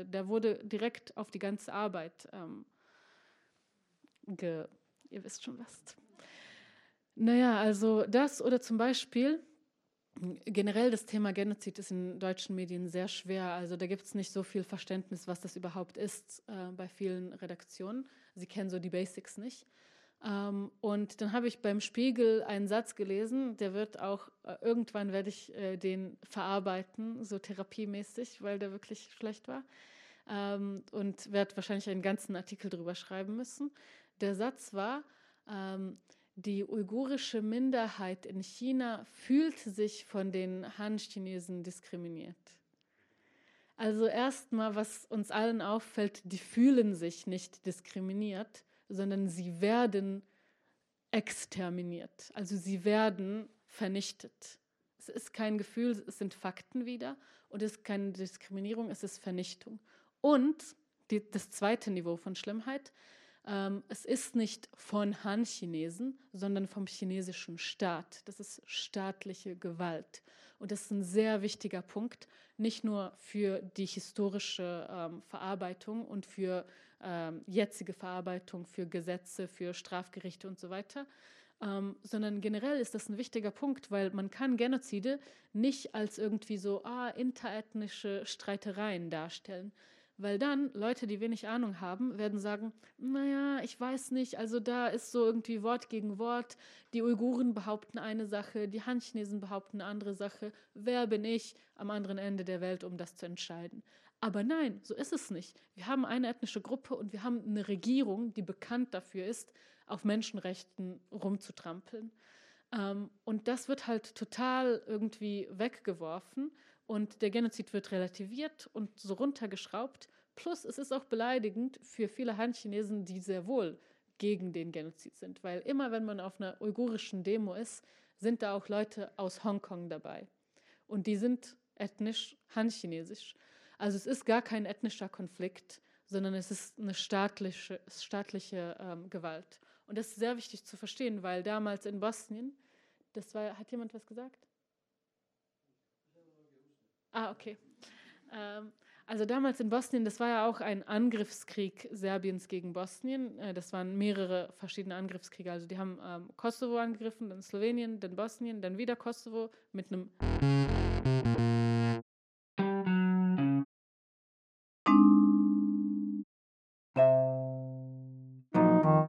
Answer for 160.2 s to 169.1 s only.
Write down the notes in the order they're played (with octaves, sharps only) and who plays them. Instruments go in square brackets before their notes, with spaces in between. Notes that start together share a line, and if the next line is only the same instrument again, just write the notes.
[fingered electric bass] E1
C#3
F1
C3
A#2
A#2
[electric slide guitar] G3
F#3
C#3
[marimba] G#3 C4 D4 D#4
[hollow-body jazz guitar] C3 C5 E5
[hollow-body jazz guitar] A#2 F3 F#3 [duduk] D#4
[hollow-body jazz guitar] F2 [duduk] D#3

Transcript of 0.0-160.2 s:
Der wurde direkt auf die ganze Arbeit ähm, ge, ihr wisst schon was. Naja, also das oder zum Beispiel generell das Thema Genozid ist in deutschen Medien sehr schwer. Also da gibt es nicht so viel Verständnis, was das überhaupt ist äh, bei vielen Redaktionen. Sie kennen so die Basics nicht. Ähm, und dann habe ich beim Spiegel einen Satz gelesen, der wird auch, äh, irgendwann werde ich äh, den verarbeiten, so therapiemäßig, weil der wirklich schlecht war. Ähm, und werde wahrscheinlich einen ganzen Artikel drüber schreiben müssen. Der Satz war, ähm, die uigurische Minderheit in China fühlt sich von den Han-Chinesen diskriminiert. Also erstmal, was uns allen auffällt, die fühlen sich nicht diskriminiert, sondern sie werden exterminiert. Also sie werden vernichtet. Es ist kein Gefühl, es sind Fakten wieder und es ist keine Diskriminierung, es ist Vernichtung. Und die, das zweite Niveau von Schlimmheit, ähm, es ist nicht von Han-Chinesen, sondern vom chinesischen Staat. Das ist staatliche Gewalt. Und das ist ein sehr wichtiger Punkt, nicht nur für die historische ähm, Verarbeitung und für ähm, jetzige Verarbeitung, für Gesetze, für Strafgerichte und so weiter, ähm, sondern generell ist das ein wichtiger Punkt, weil man kann Genozide nicht als irgendwie so ah, interethnische Streitereien darstellen, weil dann Leute, die wenig Ahnung haben, werden sagen, naja, ich weiß nicht, also da ist so irgendwie Wort gegen Wort. Die Uiguren behaupten eine Sache, die Han-Chinesen behaupten eine andere Sache. Wer bin ich am anderen Ende der Welt, um das zu entscheiden? Aber nein, so ist es nicht. Wir haben eine ethnische Gruppe und wir haben eine Regierung, die bekannt dafür ist, auf Menschenrechten rumzutrampeln. Ähm, und das wird halt total irgendwie weggeworfen und der Genozid wird relativiert und so runtergeschraubt. Plus es ist auch beleidigend für viele Han-Chinesen, die sehr wohl gegen den Genozid sind. Weil immer, wenn man auf einer uigurischen Demo ist, sind da auch Leute aus Hongkong dabei. Und die sind ethnisch Han-Chinesisch. Also es ist gar kein ethnischer Konflikt, sondern es ist eine staatliche, staatliche ähm, Gewalt. Und das ist sehr wichtig zu verstehen, weil damals in Bosnien, das war, hat jemand was gesagt? Ah, okay. Ähm, also damals in Bosnien, das war ja auch ein Angriffskrieg Serbiens gegen Bosnien. Äh, das waren mehrere verschiedene Angriffskriege. Also die haben ähm, Kosovo angegriffen, dann Slowenien, dann Bosnien, dann wieder Kosovo mit einem